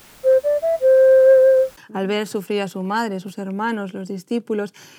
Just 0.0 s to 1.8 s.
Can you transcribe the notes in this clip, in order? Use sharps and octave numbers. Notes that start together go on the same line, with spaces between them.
C5
D5
E5
C5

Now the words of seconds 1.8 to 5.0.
al ver sufrir a su madre, sus hermanos, los discípulos,